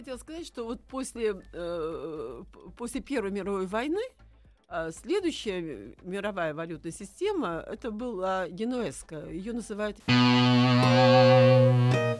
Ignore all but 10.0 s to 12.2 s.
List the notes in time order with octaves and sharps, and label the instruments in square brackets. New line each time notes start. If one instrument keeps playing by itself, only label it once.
[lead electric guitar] B2
[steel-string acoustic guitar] C5
A#2 D#5